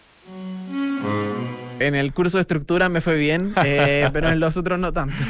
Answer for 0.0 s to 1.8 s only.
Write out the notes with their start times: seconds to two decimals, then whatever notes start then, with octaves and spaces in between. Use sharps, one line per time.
0.25 F#3
0.70 C#4
1.01 G#2
1.35 B2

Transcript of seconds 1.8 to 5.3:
En el curso de estructura me fue bien, eh, pero en los otros no tanto.